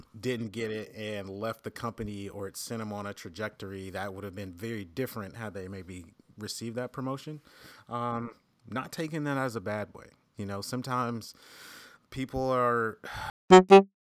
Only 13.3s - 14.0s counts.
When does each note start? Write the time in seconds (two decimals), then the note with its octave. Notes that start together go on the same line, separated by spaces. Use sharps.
13.51 F#3
13.71 G3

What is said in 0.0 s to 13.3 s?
didn't get it, and left the company, or it sent them on a trajectory that would have been very different had they maybe received that promotion. Um, not taking that as a bad way, you know. Sometimes people are,